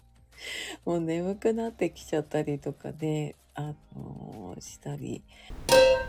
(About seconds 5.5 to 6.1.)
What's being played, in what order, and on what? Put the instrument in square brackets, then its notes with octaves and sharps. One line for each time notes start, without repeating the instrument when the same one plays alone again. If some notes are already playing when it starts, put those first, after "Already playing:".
[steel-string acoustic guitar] A#5
C5
E5